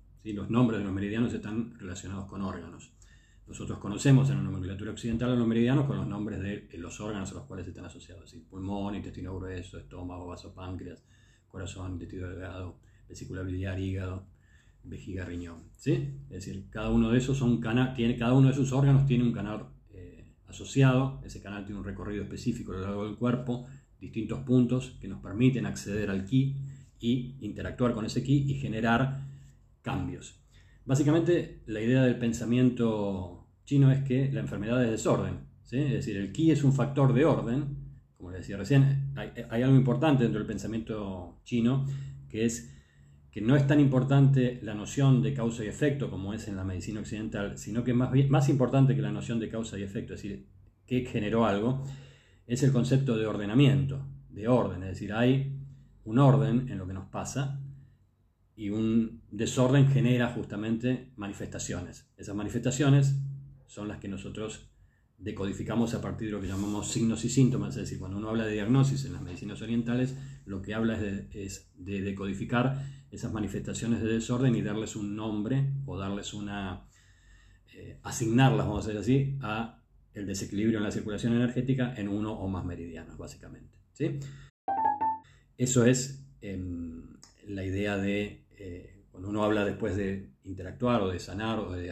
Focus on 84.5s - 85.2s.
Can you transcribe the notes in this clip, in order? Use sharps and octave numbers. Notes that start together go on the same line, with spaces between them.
G5
A5
G#5
A5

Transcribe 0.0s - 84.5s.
¿sí? Los nombres de los meridianos están relacionados con órganos. Nosotros conocemos en la nomenclatura occidental a los meridianos con los nombres de los órganos a los cuales están asociados. Pulmón, intestino grueso, estómago, vaso, páncreas, corazón, intestino delgado, vesícula biliar, hígado, vejiga, riñón. ¿sí? Es decir, cada uno de esos son cada uno de órganos tiene un canal eh, asociado. Ese canal tiene un recorrido específico a lo largo del cuerpo distintos puntos que nos permiten acceder al ki y interactuar con ese ki y generar cambios. Básicamente la idea del pensamiento chino es que la enfermedad es desorden, es decir, el ki es un factor de orden, como le decía recién, hay, algo importante dentro del pensamiento chino, que es que no es tan importante la noción de causa y efecto como es en la medicina occidental, sino que más, más importante que la noción de causa y efecto, es decir, qué generó algo, es el concepto de ordenamiento, de orden, es decir, hay un orden en lo que nos pasa y un desorden genera justamente manifestaciones. Esas manifestaciones son las que nosotros decodificamos a partir de lo que llamamos signos y síntomas, es decir, cuando uno habla de diagnosis en las medicinas orientales, lo que habla es de, decodificar esas manifestaciones de desorden y darles un nombre o darles una, eh, asignarlas, vamos a decir así, a el desequilibrio en la circulación energética en uno o más meridianos, básicamente. ¿sí?